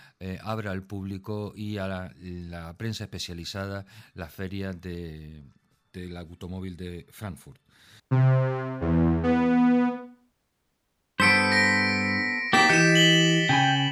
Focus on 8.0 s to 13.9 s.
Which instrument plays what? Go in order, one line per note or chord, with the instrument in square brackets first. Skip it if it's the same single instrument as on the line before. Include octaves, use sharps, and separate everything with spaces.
[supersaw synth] C3
E2
B3
[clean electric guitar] G2 [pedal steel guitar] B3 A4 C5 [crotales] B6 C#7 D7
[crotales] A#6 D7
[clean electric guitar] A#3 C4 D#4 [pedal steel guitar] G4 [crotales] A6 B6 E7
[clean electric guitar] E3 [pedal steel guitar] G4 D#5 G6 [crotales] C#7 E7
[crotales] F#7 G7
[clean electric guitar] C#3 G#5 B5 [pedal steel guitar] G5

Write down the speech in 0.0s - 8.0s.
eh, abra al público y a la, prensa especializada la feria de, del automóvil de Frankfurt.